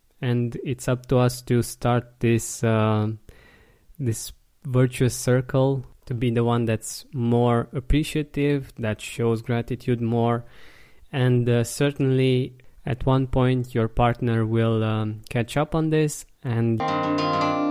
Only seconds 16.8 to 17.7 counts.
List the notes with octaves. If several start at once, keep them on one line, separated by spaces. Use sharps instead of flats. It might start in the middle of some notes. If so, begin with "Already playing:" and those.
Already playing: D#3 A#3 C4
G2
G2
D#3 F4
G2
D4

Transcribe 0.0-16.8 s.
And it's up to us to start this uh, this virtuous circle to be the one that's more appreciative, that shows gratitude more, and uh, certainly at one point your partner will um, catch up on this and